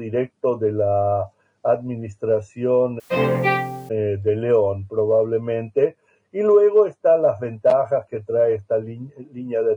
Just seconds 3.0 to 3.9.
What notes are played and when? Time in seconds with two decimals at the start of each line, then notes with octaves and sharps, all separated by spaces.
3.11 D2 C3 F3 C5 D#5
3.43 G4